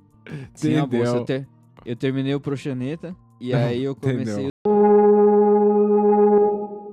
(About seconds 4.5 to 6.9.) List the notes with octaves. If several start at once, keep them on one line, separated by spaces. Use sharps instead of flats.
G#3 G#4